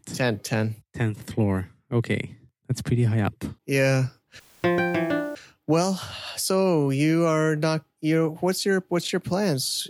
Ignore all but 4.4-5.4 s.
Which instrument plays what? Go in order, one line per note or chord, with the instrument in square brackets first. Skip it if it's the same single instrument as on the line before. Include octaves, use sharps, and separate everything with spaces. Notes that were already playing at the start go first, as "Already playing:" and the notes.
[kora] F3
G5
E3
D4